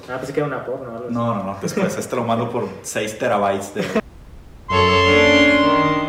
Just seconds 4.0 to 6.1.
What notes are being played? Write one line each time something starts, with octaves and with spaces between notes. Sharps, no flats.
F#2 A4 C#5 C6
A#3 C#4 D4
D#3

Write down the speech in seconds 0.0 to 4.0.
Ah, pues que era una porno, algo. No, no, no, después este lo mando por 6 terabytes de